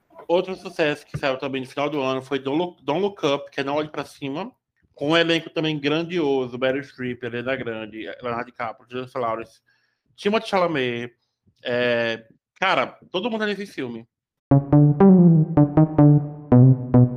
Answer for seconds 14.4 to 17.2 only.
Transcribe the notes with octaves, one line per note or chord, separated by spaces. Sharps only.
C#3
D3
G3
F#3
F3
E3
D#3
D3
D#3
D3
B2
C3
B2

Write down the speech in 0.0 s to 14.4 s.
Outro sucesso que saiu também no final do ano foi Don't Look, Don't Look Up, que é Não Olhe Pra Cima, com um elenco também grandioso, Barry Streep, Helena Grande, Leonardo DiCaprio, Jennifer Lawrence, Timothée Chalamet, é... cara, todo mundo é nesse filme.